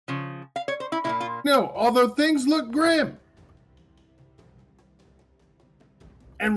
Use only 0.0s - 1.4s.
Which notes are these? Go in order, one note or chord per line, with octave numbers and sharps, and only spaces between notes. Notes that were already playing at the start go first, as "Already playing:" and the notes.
C#3 F3
F5
C#5
C5
E4
A#2 G3 A#3 E4
F4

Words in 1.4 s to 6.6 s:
know, although things look grim and